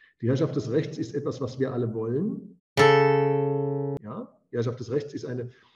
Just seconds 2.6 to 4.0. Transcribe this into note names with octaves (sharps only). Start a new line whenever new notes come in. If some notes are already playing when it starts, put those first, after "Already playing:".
C#3 A4